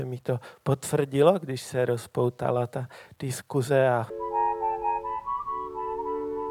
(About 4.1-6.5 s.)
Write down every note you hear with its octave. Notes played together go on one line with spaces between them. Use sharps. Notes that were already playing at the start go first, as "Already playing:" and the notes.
Already playing: F4 A4 C#5
B5
G#5 A#5
G5 A5
G#5 A#5
A5 B5
B5 C#6
D6
D4 F#4 A4 B5 C#6
A5 B5
A#5
A5 B5
A5 B5